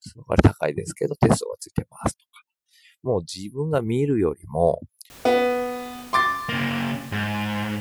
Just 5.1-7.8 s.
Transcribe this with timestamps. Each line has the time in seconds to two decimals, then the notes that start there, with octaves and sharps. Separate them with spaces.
5.25 B3
6.13 C6 D6 A6
6.49 C#3 A#3
7.12 G#2